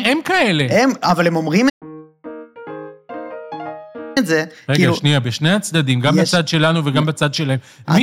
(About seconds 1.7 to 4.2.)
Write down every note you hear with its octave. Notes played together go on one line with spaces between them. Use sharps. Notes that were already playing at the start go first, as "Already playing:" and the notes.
D#3
A#3 D#4
A#4
D#3 G#4 C5
A#3 D#4 C5 F5
C5
A#4 D#5
D#3 G#5
F5
D#5 G#5
A#3 D#4